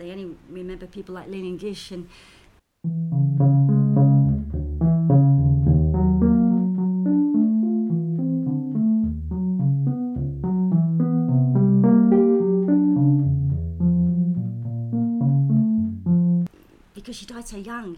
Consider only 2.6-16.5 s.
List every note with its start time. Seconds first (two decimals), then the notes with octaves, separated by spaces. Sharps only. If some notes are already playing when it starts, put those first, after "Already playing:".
2.84 E3
3.12 C#3
3.40 C#3
3.69 G#3
3.97 C#3
4.25 D2
4.53 D2
4.81 E3
5.09 C#3
5.38 D#2
5.66 D#2
5.94 F#3
6.22 A#3
6.50 F#3
6.78 F#3
7.06 D4
7.34 A3
7.63 F4
7.90 E3
8.19 C4
8.47 D3
8.75 A3
9.04 D#2
9.31 F#3
9.59 C#3
9.87 B3
10.16 C#2
10.44 F#3
10.72 E3
11.00 B3
11.28 C3
11.55 G3
11.84 A#3
12.12 G4
12.40 F#3
12.68 D4
12.96 C#3
13.25 E2
13.53 E2
13.80 F3
14.09 F#3
14.37 A#2
14.65 A#2
14.93 A#3
15.21 C#3
15.50 A3
15.78 F#2
16.06 F3